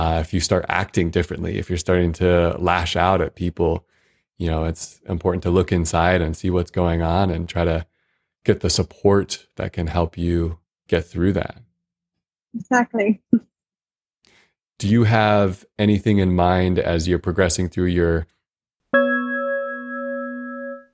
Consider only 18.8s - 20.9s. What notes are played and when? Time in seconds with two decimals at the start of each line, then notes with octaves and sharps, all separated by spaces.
18.93 B3 C#5 E6 G#6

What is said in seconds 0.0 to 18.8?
Uh, if you start acting differently, if you're starting to lash out at people, you know, it's important to look inside and see what's going on and try to get the support that can help you get through that. Exactly. Do you have anything in mind as you're progressing through your